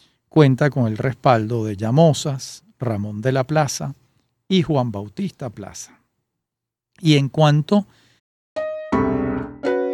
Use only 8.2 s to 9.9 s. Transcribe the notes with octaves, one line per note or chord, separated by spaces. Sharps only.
D#5
E1 C2 C3 A4 B5 C#6
C#4 F#4 B4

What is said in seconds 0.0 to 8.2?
cuenta con el respaldo de Llamosas, Ramón de la Plaza y Juan Bautista Plaza. Y en cuanto